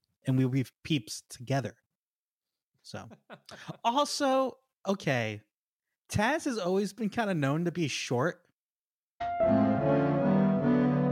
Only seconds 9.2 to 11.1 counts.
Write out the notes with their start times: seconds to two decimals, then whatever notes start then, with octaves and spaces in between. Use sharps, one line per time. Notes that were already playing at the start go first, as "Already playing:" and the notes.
Already playing: F5
9.40 A2 F3 G#3 C4 E5
9.80 D3 F3 A3 C#4
10.19 D#3 G3 B3
10.58 D3 F#3 B3